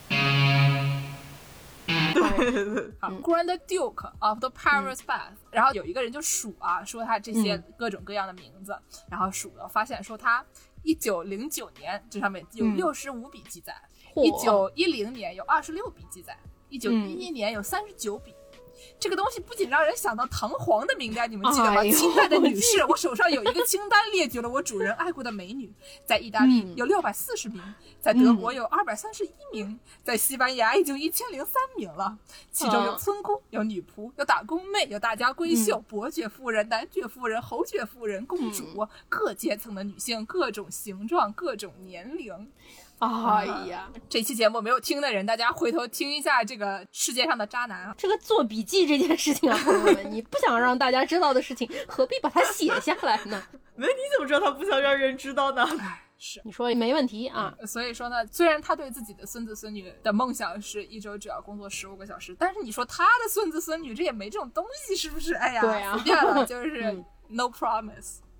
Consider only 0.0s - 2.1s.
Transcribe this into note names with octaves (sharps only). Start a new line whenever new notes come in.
C#3
E3
D#3